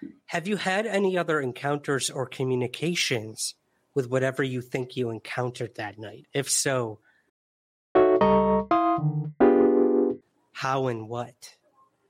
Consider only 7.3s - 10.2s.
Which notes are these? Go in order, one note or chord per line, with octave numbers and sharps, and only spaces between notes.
D#4 F#4 A4 C#5 E5 C#6
C#2 G3 A4 D#5 A#5 C#6
E4 F5 C6 D#6
D3 D#3
B3 D4 F4 G4 G#4 B4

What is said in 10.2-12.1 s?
how and what?"